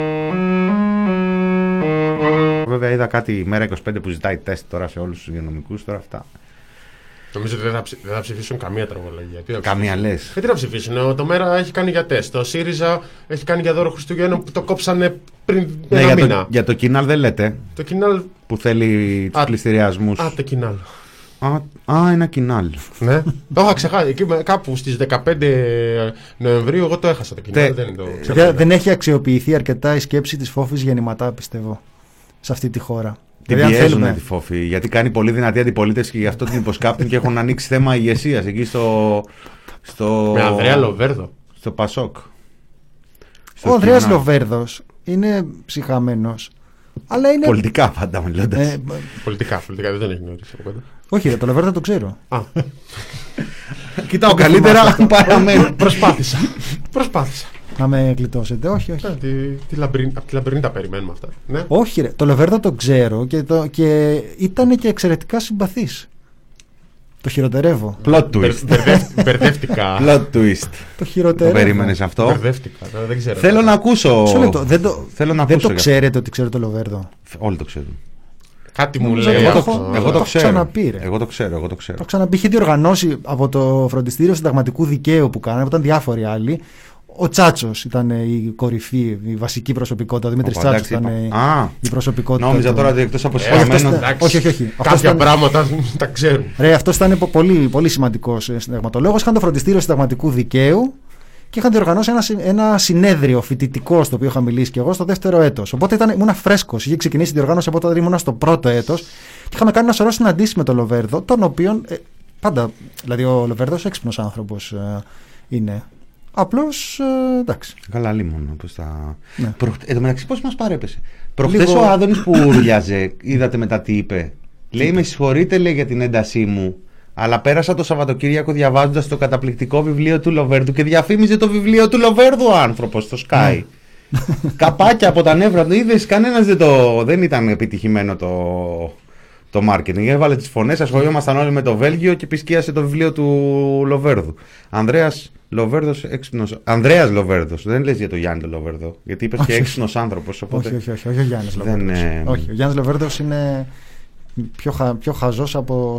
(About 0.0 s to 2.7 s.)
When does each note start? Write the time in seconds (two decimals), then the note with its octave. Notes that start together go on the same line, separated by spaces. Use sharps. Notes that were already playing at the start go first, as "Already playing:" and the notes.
Already playing: D#3
0.30 F#3
0.68 G#3
1.05 F#3
1.81 D#3
2.19 D#3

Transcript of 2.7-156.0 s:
βέβαια, είδα κάτι η μέρα 25 που ζητάει τεστ τώρα σε όλους τους υγειονομικούς. Τώρα αυτά. Νομίζω ότι δεν θα, ψη- δεν θα ψηφίσουν καμία τροπολογία. Τι θα Καμία ψηφίσουν. λες. Ε, τι να ψηφίσουν; Ο- Το Μέρα έχει κάνει για τεστ. Το ΣΥΡΙΖΑ έχει κάνει για δώρο Χριστουγέννων που το κόψανε πριν Ναι, ένα για, μήνα. το, για το κοινάλ δεν λέτε Το κοινάλ. που θέλει τους Α, πληστηριασμούς. Α, το κοινάλ. Α, α, ένα κοινάλ. Ναι. το είχα ξεχάσει. Εκεί με- κάπου στις 15 Νοεμβρίου εγώ το έχασα το κοινάλ. Τε- Δεν, είναι το παιδιά, δεν έχει αξιοποιηθεί αρκετά η σκέψη της φόφης γεννηματά, πιστεύω. Σε αυτή τη χώρα. Την Δηλαδή, αν πιέζουν θέλουμε- τη φόφη. Γιατί κάνει πολύ δυνατή αντιπολίτευση και γι' αυτό την υποσκάπτουν και έχουν ανοίξει θέμα ηγεσίας εκεί στο. στο Με Ανδρέα Λοβέρδο. στο Πασόκ. Στο Ο Ανδρέας κοινάλ. Λοβέρδος είναι ψυχαμένος. Αλλά είναι. Πολιτικά πάντα μιλώντα. Ε, Πολιτικά, πολιτικά δεν τον έχει γνωρίσει από κοντά. Όχι, ρε, το Λοβέρδο το ξέρω. Α, Κοιτάω καλύτερα αν παραμένει. προσπάθησα. προσπάθησα. Να με γλιτώσετε. Όχι, όχι. Ε, τη, τη λαμπριν, από τη λαμπρινή τα περιμένουμε αυτά. Ναι. Όχι, ρε. Το Λοβέρδο το ξέρω και, το, και ήταν και εξαιρετικά συμπαθής. Το χειροτερεύω. Plot Μπερ- twist. μπερδεύτ- Μπερδεύτηκα. Plot twist. Το Το χειροτερεύω. περίμενες αυτό; Μπερδεύτηκα. τώρα Δεν ξέρω. Θέλω να ακούσω. Μισό λεπτό. Δεν το, Θέλω να δεν ακούσω. το για- ξέρετε ότι ξέρω το Λοβέρδο. Όλοι το ξέρουν. Κάτι μου Νομίζω λέει ότι Εγώ έχω- το, αυτό. εγώ το το έχω ξέρω. ξαναπεί, ρε. Εγώ το ξέρω. Εγώ το Το ξέρω. έχω ξαναπεί. Είχε διοργανώσει από το φροντιστήριο συνταγματικού δικαίου που κάνανε, που ήταν διάφοροι άλλοι. Ο Τσάτσος ήταν η κορυφή, η βασική προσωπικότητα. Ο Δημήτρης Ωπα, Τσάτσος εντάξει, ήταν είπα. η- Α, η προσωπικότητα. Νόμιζα του. τώρα ότι εκτός από Ε, συγχαμένο. αυτός- εντάξει. όχι, όχι, όχι. Αυτός Κάποια ήταν- πράγματα τα ξέρουν. Ρε, αυτός ήταν πο- πολύ, πολύ σημαντικός συνταγματολόγος. Είχαν το φροντιστήριο συνταγματικού δικαίου και είχαν διοργανώσει ένα, συ- ένα συνέδριο φοιτητικό στο οποίο είχα μιλήσει και εγώ στο δεύτερο έτος. Οπότε ήταν, ήμουν φρέσκος. Είχε ξεκινήσει η διοργάνωση από όταν ήμουν στο πρώτο έτος και είχαμε κάνει ένα σωρό συναντήσεις με τον Λοβέρδο, τον οποίον. Ε, πάντα. Δηλαδή, ο Λοβέρδος έξυπνος άνθρωπος ε, είναι. Απλώς. Ε, εντάξει. Καλά, λίμον. Πώς τα... Ναι. Προχ... Εν τω μεταξύ, πώς μας παρέπεσε; Προχθέ Λίγο- ο Άδωνης που ούρλιαζε, είδατε μετά τι είπε. Λέει, με συγχωρείτε, λέει για την έντασή μου. Αλλά πέρασα το Σαββατοκύριακο διαβάζοντας το καταπληκτικό βιβλίο του Λοβέρδου και διαφήμιζε το βιβλίο του Λοβέρδου ο άνθρωπος στο Sky. Καπάκια από τα νεύρα του. Είδες, κανένας δεν το. Δεν ήταν επιτυχημένο το, το marketing. Έβαλε τις φωνές, ασχολιόμασταν όλοι με το Βέλγιο και επισκίασε το βιβλίο του Λοβέρδου. Ανδρέας Λοβέρδος, έξυπνο. Ανδρέας Λοβέρδος. Δεν λες για το Γιάννη το Λοβέρδο. Γιατί είπες και Όχι. έξυπνος άνθρωπος. Οπότε... Όχι, όχι, όχι, όχι ο Γιάννης Δεν, Λοβέρδος. ε, Όχι, ο Γιάννης Λοβέρδος είναι πιο, χα, πιο χαζός από